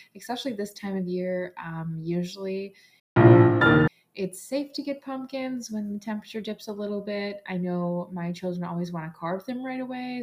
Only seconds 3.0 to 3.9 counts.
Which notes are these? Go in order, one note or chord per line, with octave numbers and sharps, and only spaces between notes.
A#1 A2 F3
D#2 D#3 F6 A6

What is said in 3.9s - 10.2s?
it's safe to get pumpkins when the temperature dips a little bit. I know my children always want to carve them right away.